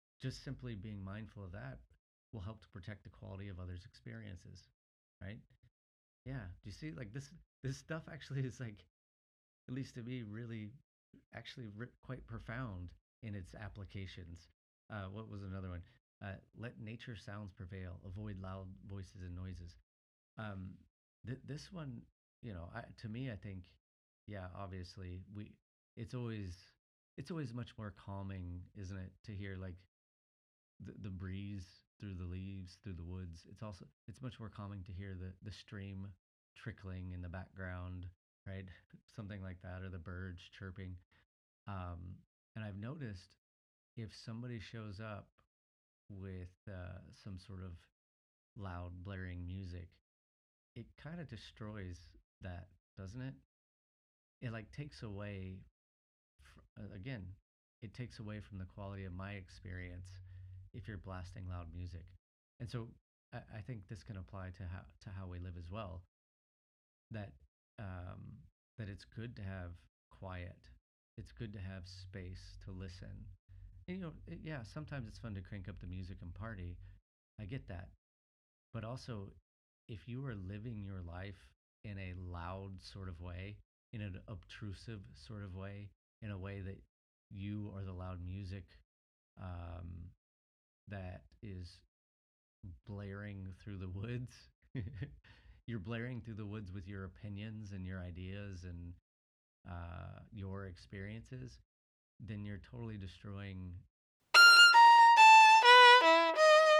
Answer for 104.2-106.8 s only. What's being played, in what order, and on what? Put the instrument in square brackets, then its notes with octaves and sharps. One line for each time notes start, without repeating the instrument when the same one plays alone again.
[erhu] F6
A#5
A5
B4
E4
D#5